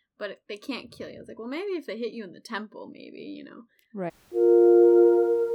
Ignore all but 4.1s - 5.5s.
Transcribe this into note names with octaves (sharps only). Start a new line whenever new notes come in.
F4 A#4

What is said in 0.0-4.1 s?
But they can't kill you. I was like, well, maybe if they hit you in the temple, maybe you know. Right.